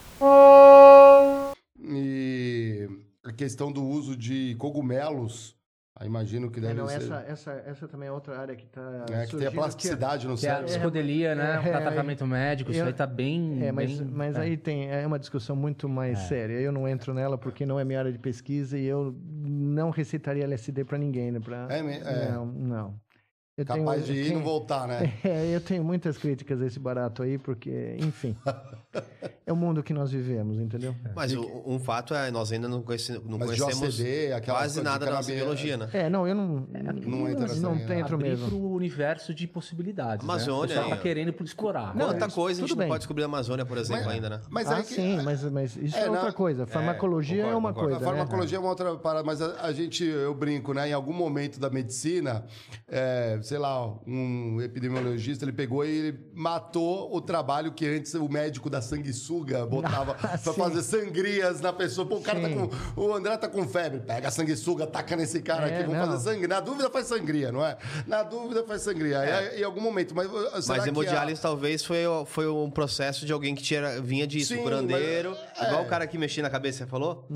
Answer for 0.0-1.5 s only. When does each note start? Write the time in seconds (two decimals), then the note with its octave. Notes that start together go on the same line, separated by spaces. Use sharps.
0.23 C#4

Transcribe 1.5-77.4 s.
E a questão do uso de cogumelos. Ah, imagino que É, deve não, ser. essa, essa, essa também é outra área que está É, que tem a plasticidade no Que é a cérebro. psicodelia, né? É, o tratamento médico, isso eu- aí tá bem. É, mas, bem- mas é. aí tem é uma discussão muito mais séria. Eu não entro nela porque não é minha área de pesquisa e eu não receitaria LSD para ninguém, né? Pra... É, é. Não, não. Eu Capaz tenho- de eu ir e não voltar, né? É, eu tenho muitas críticas a esse barato aí, porque, enfim, é o mundo que nós vivemos, entendeu? Mas o- um fato é, nós ainda não, conhece, não Mas de conhecemos OCD, quase nada da nossa biologia, né? É, não, eu não, não entra nessa não né? entro mesmo. pro universo de possibilidades. Amazônia, né? O tá querendo por explorar. Não, Quanta isso- coisa a gente tudo não bem. pode descobrir na Amazônia, por exemplo, ainda, né? Mas ah, aí que- sim, mas, mas isso é, É, outra coisa. Farmacologia é, uma coisa, A né? farmacologia é uma outra parada, mas a, a gente, eu brinco, né? Em algum momento da medicina, é, sei lá, um epidemiologista, ele pegou e ele matou o trabalho que antes o médico da sanguessuga botava pra sim. fazer sangrias na pessoa. Pô, o cara Sim. tá com. O André tá com febre, pega a sanguessuga, taca nesse cara É, aqui, vamos não. fazer sangria. Na dúvida faz sangria, não é? Na dúvida faz sangria. Aí, em algum momento, mas. uh, será Mas que a- hemodiálise talvez foi, foi um processo de alguém que tinha, vinha disso, Sim, curandeiro. mas- Igual é. o cara que mexia na cabeça, você falou?